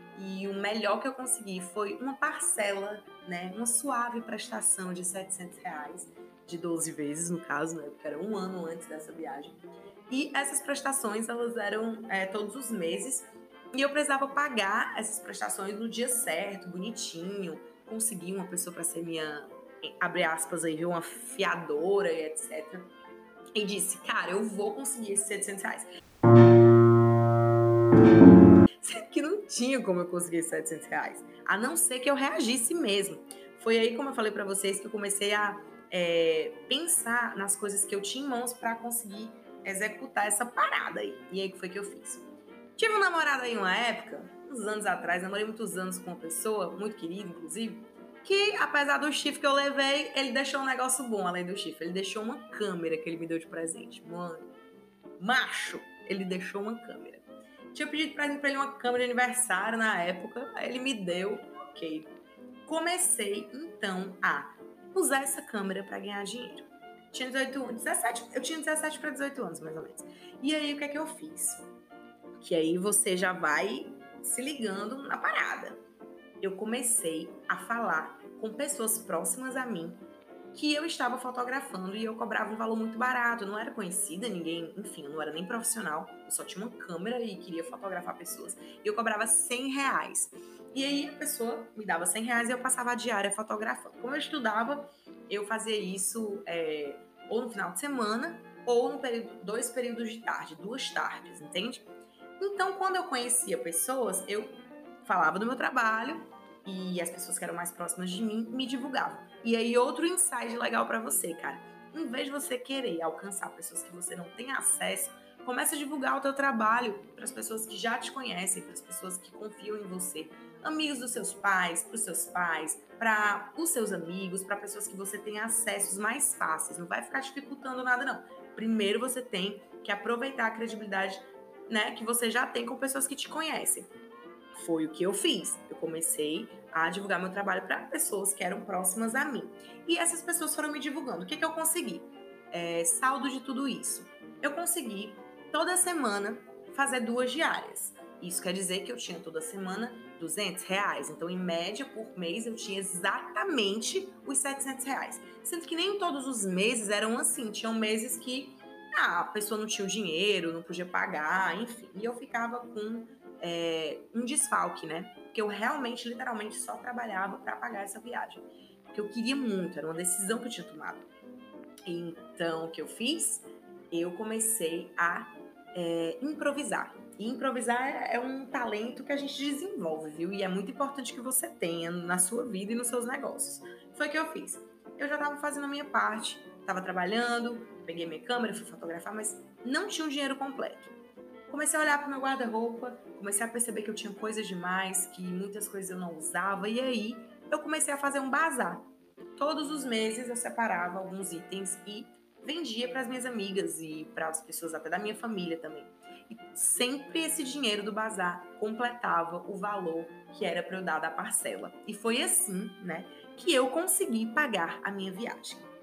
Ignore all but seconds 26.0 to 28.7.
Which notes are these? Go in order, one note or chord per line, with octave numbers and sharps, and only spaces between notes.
A#2
A2
F#2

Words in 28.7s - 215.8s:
Sendo que não tinha como eu conseguir esses 700 reais. A não ser que eu reagisse mesmo. Foi aí, como eu falei para vocês, que eu comecei a é, pensar nas coisas que eu tinha em mãos para conseguir executar essa parada aí. E aí, que foi que eu fiz? Tive um namorado aí uma época, uns anos atrás, namorei muitos anos com uma pessoa, muito querida, inclusive, que apesar do chifre que eu levei, ele deixou um negócio bom além do chifre. Ele deixou uma câmera que ele me deu de presente. Mano, macho, ele deixou uma câmera. Tinha pedido pra ele uma câmera de aniversário na época, aí ele me deu, ok. Comecei então a usar essa câmera para ganhar dinheiro. Tinha 18, 17, eu tinha 17 para 18 anos, mais ou menos. E aí o que é que eu fiz? Que aí você já vai se ligando na parada eu comecei a falar com pessoas próximas a mim que eu estava fotografando e eu cobrava um valor muito barato. Eu não era conhecida, ninguém, enfim, eu não era nem profissional. Eu só tinha uma câmera e queria fotografar pessoas. E eu cobrava 100 reais. E aí a pessoa me dava 100 reais e eu passava a diária fotografando. Como eu estudava, eu fazia isso é, ou no final de semana ou no período, dois períodos de tarde, duas tardes, entende? Então, quando eu conhecia pessoas, eu falava do meu trabalho e as pessoas que eram mais próximas de mim me divulgavam. E aí, outro insight legal para você, cara. Em vez de você querer alcançar pessoas que você não tem acesso, comece a divulgar o teu trabalho para as pessoas que já te conhecem, para as pessoas que confiam em você, amigos dos seus pais, para os seus pais, para os seus amigos, para pessoas que você tem acessos mais fáceis. Não vai ficar dificultando nada não. Primeiro você tem que aproveitar a credibilidade, né, que você já tem com pessoas que te conhecem. Foi o que eu fiz. Eu comecei a divulgar meu trabalho para pessoas que eram próximas a mim. E essas pessoas foram me divulgando. O que, que eu consegui? É, saldo de tudo isso. Eu consegui toda semana fazer duas diárias. Isso quer dizer que eu tinha toda semana 200 reais. Então, em média, por mês, eu tinha exatamente os 700 reais. Sendo que nem todos os meses eram assim. Tinham meses que ah, a pessoa não tinha o dinheiro, não podia pagar, enfim. E eu ficava com é, um desfalque, né? Porque eu realmente, literalmente, só trabalhava para pagar essa viagem. Porque eu queria muito, era uma decisão que eu tinha tomado. Então, o que eu fiz? Eu comecei a é, improvisar. E improvisar é, um talento que a gente desenvolve, viu? E é muito importante que você tenha na sua vida e nos seus negócios. Foi o que eu fiz. eu já estava fazendo a minha parte, estava trabalhando, peguei minha câmera, fui fotografar, mas não tinha o um dinheiro completo. Comecei a olhar para o meu guarda-roupa, comecei a perceber que eu tinha coisas demais, que muitas coisas eu não usava, e aí eu comecei a fazer um bazar. Todos os meses eu separava alguns itens e vendia para as minhas amigas e para as pessoas até da minha família também. E sempre esse dinheiro do bazar completava o valor que era para eu dar da parcela. E foi assim, né, que eu consegui pagar a minha viagem.